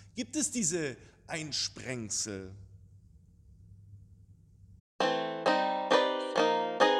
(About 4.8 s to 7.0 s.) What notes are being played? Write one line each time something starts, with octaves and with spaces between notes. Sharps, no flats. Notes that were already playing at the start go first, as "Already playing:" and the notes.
E3 A3 C4
G3 C4 D#4
C4 D#4 G4 B4 D5
F3 A#3 D#4
C4 D#4 G#4 B4 D#5